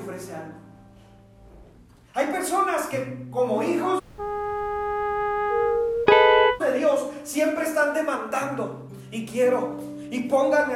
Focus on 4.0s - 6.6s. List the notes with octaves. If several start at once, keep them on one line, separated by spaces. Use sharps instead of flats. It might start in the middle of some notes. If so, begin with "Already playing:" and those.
G#4
A#4
G#4 A4 B4 D#5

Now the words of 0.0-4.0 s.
ofrece algo. Hay personas que como hijos